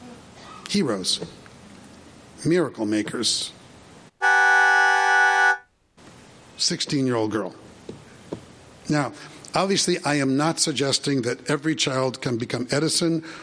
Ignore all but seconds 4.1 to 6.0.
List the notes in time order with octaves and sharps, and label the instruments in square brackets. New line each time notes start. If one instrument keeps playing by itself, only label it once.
[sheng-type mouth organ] G4 B4 F#5 G#5 A5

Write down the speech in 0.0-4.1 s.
Heroes, miracle makers,